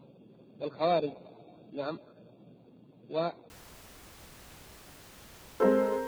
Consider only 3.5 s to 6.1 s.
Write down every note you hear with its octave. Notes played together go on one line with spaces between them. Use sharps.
G#3 C4 A4 A#4 C5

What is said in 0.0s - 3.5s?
الخوارج نعم